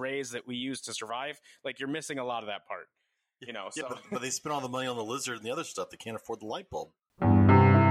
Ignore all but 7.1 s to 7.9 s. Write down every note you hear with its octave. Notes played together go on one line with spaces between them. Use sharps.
E2 G2
C3
E4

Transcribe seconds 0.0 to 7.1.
rays that we use to survive. Like you're missing a lot of that part, you know. Yeah, so. but, but they spend all the money on the lizard and the other stuff. They can't afford the light bulb.